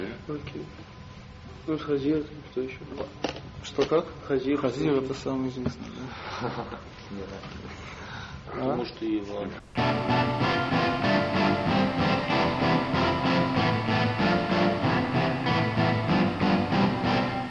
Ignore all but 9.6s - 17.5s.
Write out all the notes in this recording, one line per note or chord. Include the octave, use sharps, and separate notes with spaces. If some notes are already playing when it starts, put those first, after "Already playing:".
B2 A3 D4
B2 A3 D4
C3 E3 B3 D4 F4
C3 E3 B3 D4 F4
G2 D3 A3 D4 F4
G2 D3 A3 D4 F4
E2 D3 G3 C4
E2 D3 G3 C4
E2 C3 E3 B3 D4
E2 C3 E3 B3 D4
F2 C3 F3 C4 E4
F2 C3 F3 C4 E4
A2 E3 B3
A2 E3 B3
G2 F3 A3 D4 F4
G2 F3 A3 D4 F4
C3 E3 B3
C3 E3 B3
A2 E3 B3
A2 E3 B3
G2 F3 B3
G2 F3 B3
E2 B2 G3 C4
E2 B2 G3 C4